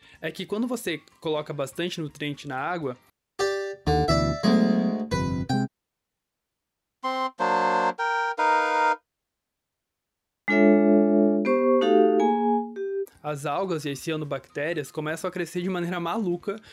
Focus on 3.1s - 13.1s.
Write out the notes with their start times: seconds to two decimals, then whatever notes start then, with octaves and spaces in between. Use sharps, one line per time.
3.39 G4 D5
3.87 D#2 D3
4.08 D2 B2 E3 D5 E5
4.43 D2 F#3 G#3 A#3 B3
5.11 G1 F2 C3 B4
5.50 C3 G#3 G5
7.04 C4 C6
7.39 F#3 A#3 D4 C5
7.99 A#4 G5
8.38 D#4 A#4 B4 F5
10.48 G#3 D4 F4 A4 C#5 E5
11.45 B3 G4 C5 C#6
11.81 A3 D#4 F#4 G4 A4 F5
12.20 A#3 G#4 G#5
12.76 G4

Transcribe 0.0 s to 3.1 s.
É que quando você coloca bastante nutriente na água,